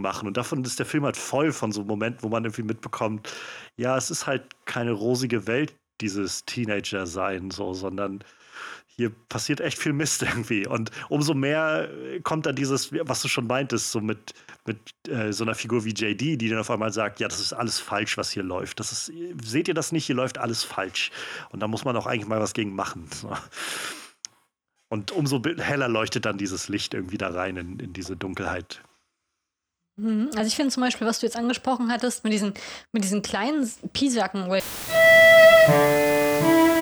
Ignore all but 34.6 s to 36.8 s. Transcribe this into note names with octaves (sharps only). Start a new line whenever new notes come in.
E5
D3
E4